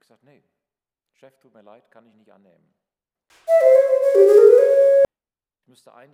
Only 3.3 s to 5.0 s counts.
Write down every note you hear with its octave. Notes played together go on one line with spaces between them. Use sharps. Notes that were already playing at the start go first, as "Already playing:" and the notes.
E5
C5
C#5
C5
C#5
G4
G#4
A#4
B4
C#5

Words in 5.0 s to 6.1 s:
Ich müsste ein